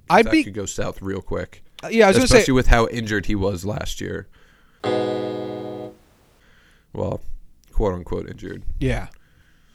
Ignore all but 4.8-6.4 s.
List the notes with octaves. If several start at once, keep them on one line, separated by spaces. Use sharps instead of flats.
G#2 B2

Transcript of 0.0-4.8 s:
I'd that be- could go south real quick. Uh, yeah, I was going to especially say with how injured he was last year.